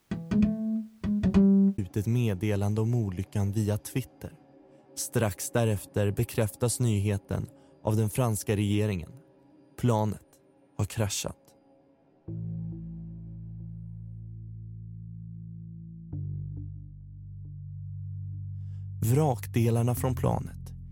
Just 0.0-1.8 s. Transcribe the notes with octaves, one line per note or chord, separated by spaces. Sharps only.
E3
G#3
A3
G#3
F#3
G3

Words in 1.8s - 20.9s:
ut ett meddelande om olyckan via Twitter. Strax därefter bekräftas nyheten av den franska regeringen. Planet har kraschat. Vrakdelarna från planet